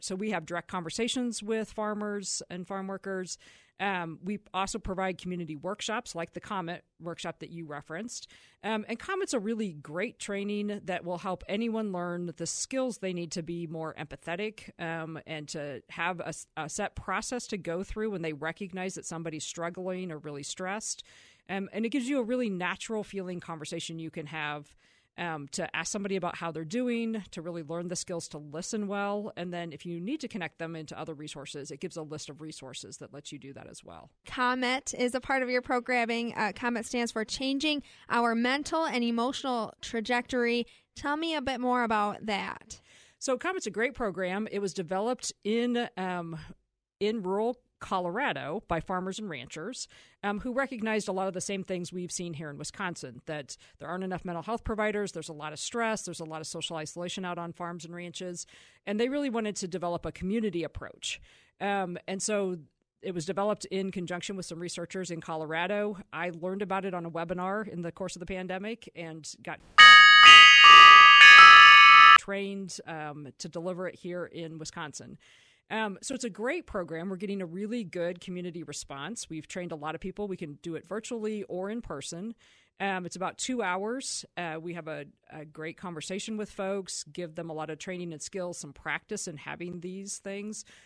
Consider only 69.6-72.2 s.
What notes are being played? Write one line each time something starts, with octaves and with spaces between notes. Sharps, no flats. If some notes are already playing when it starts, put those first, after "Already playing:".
D#6 G#6 A#6 C#7 F#7
D#6 A#6 B6 D#7 F7 G7
D6
G#6 A6 C#7 D#7 F#7
E6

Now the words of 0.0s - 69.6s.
So we have direct conversations with farmers and farm workers. Um, we also provide community workshops like the Comet workshop that you referenced. Um, and Comet's a really great training that will help anyone learn the skills they need to be more empathetic um, and to have a, a, set process to go through when they recognize that somebody's struggling or really stressed. Um, and it gives you a really natural feeling conversation you can have um, to ask somebody about how they're doing, to really learn the skills to listen well. And then if you need to connect them into other resources, it gives a list of resources that lets you do that as well. COMET is a part of your programming. Uh, COMET stands for Changing Our Mental and Emotional Trajectory. Tell me a bit more about that. So, COMET's a great program. It was developed in um, in rural Colorado by farmers and ranchers um, who recognized a lot of the same things we've seen here in Wisconsin that there aren't enough mental health providers, there's a lot of stress, there's a lot of social isolation out on farms and ranches. And they really wanted to develop a community approach. Um, and so it was developed in conjunction with some researchers in Colorado. I learned about it on a webinar in the course of the pandemic and got